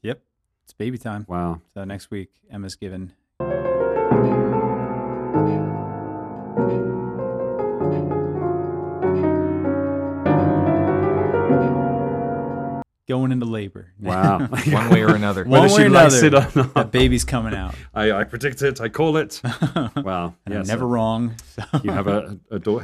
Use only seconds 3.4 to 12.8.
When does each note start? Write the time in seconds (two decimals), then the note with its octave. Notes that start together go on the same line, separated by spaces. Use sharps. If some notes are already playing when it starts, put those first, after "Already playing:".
Already playing: D2 C3 F3 C5
3.50 C#5
3.65 C5
3.80 A#4
3.96 A4
4.11 C2 B2 G#3 C4 G#4
4.32 G#4
4.52 A4
5.34 G#1 G#2 D#3 G#3 A4
6.57 C2 B2 F#3 A#4
7.19 C5
7.39 C5
7.59 G#4
7.80 F#2 D3 F3 G#4
8.11 G#4
8.35 F#4
8.41 F4
9.02 F#2 D3 F#3 F#4
9.23 D#4
9.64 C#4
10.25 G1 F#2 D#3 D4
10.45 D#4
10.66 E4
10.87 F#4
11.03 G4
11.17 G#4
11.34 A#4
11.49 D#2 C#3 F#3 B3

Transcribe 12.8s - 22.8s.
going into labor. Wow. One way or another. One Whether way she or likes it another, or that baby's coming out. I, I predict it. I call it. Wow. And Yeah, I'm so never wrong. So. You have a, a daughter.